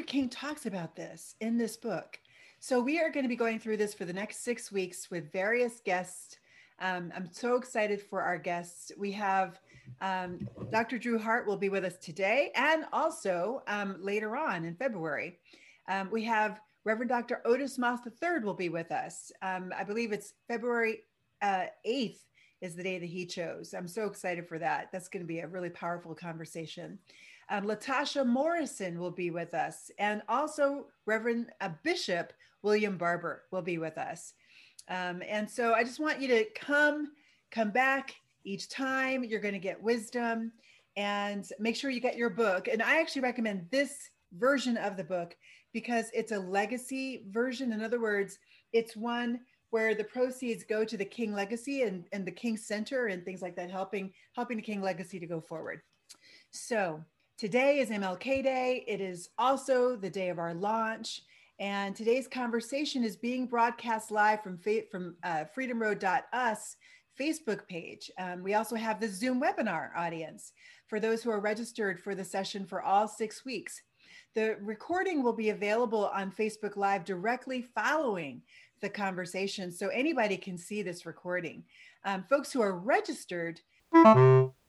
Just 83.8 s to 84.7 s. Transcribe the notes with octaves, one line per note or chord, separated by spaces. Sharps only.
E4
A3
C3